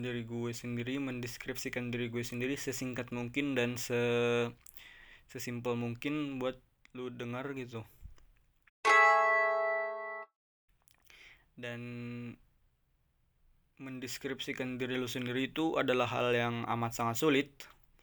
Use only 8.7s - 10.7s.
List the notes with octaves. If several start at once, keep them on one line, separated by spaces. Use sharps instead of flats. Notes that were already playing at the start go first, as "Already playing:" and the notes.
A3 G#4 E5